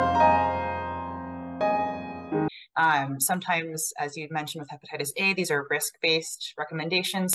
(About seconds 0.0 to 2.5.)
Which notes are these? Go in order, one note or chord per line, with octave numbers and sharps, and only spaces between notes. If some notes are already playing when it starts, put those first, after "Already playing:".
Already playing: F2 C3 D#4 C5 F5
A#5
D#5 G#5
D#5 G#5
D#3 G#3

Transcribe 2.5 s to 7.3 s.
Um, sometimes, as you mentioned with hepatitis A, these are risk-based recommendations.